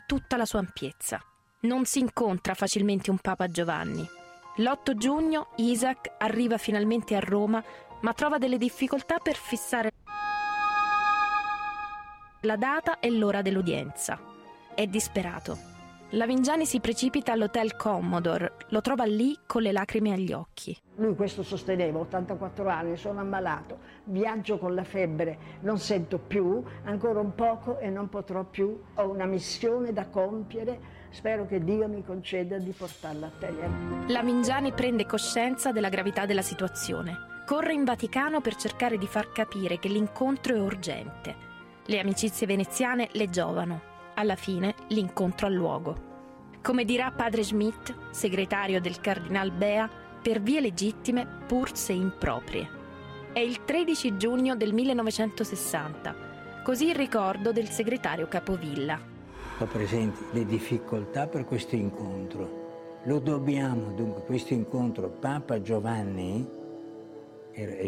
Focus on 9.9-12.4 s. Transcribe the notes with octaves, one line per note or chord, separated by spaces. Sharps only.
G#5 D#6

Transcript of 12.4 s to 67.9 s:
la data e l'ora dell'udienza. È disperato. Lavingiani si precipita all'hotel Commodore, lo trova lì con le lacrime agli occhi. Lui questo sosteneva, 84 anni, sono ammalato, viaggio con la febbre, non sento più, ancora un poco e non potrò più, ho una missione da compiere, spero che Dio mi conceda di portarla a terra. Lavingiani prende coscienza della gravità della situazione, corre in Vaticano per cercare di far capire che l'incontro è urgente. Le amicizie veneziane le giovano alla fine l'incontro ha luogo. Come dirà padre Schmidt, segretario del cardinal Bea, per vie legittime pur se improprie. È il 13 giugno del 1960, così il ricordo del segretario Capovilla. Ho presenti le difficoltà per questo incontro. Lo dobbiamo, dunque, questo incontro Papa Giovanni e